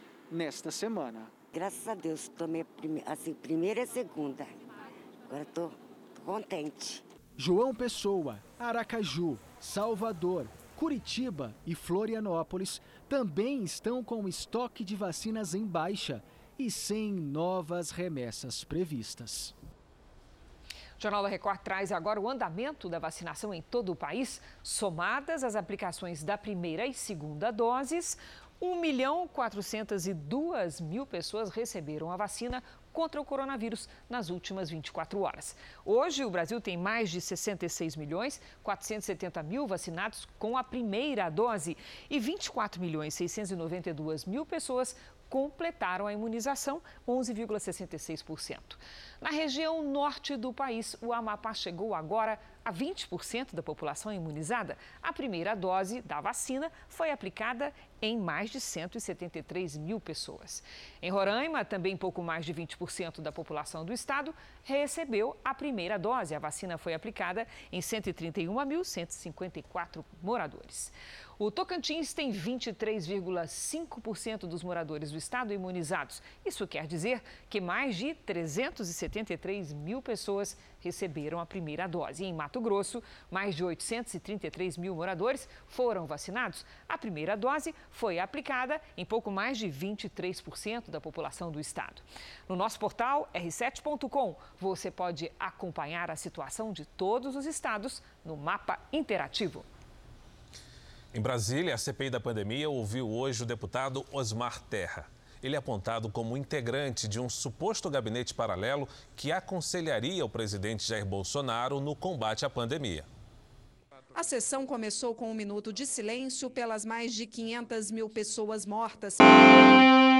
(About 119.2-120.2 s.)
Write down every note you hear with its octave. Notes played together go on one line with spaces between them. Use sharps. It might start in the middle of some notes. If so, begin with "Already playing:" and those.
Already playing: G2 F3 A3 C4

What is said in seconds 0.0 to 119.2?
nesta semana. Graças a Deus, tomei assim, primeira e segunda. Agora estou contente. João Pessoa, Aracaju, Salvador, Curitiba e Florianópolis também estão com estoque de vacinas em baixa e sem novas remessas previstas. O Jornal da Record traz agora o andamento da vacinação em todo o país, somadas as aplicações da primeira e segunda doses. 1 milhão 402 mil pessoas receberam a vacina contra o coronavírus nas últimas 24 horas. Hoje, o Brasil tem mais de 66 milhões 470 mil vacinados com a primeira dose e 24 milhões 692 mil pessoas completaram a imunização, 11,66%. Na região norte do país, o Amapá chegou agora a 20% da população imunizada. A primeira dose da vacina foi aplicada em mais de 173 mil pessoas. Em Roraima, também pouco mais de 20% da população do estado recebeu a primeira dose. A vacina foi aplicada em 131.154 moradores. O Tocantins tem 23,5% dos moradores do estado imunizados. Isso quer dizer que mais de 373 mil pessoas receberam a primeira dose. Em Mato Grosso, mais de 833 mil moradores foram vacinados. A primeira dose foi aplicada em pouco mais de 23% da população do estado. No nosso portal r7.com, você pode acompanhar a situação de todos os estados no mapa interativo. Em Brasília, a CPI da pandemia ouviu hoje o deputado Osmar Terra. Ele é apontado como integrante de um suposto gabinete paralelo que aconselharia o presidente Jair Bolsonaro no combate à pandemia. A sessão começou com um minuto de silêncio pelas mais de 500 mil pessoas mortas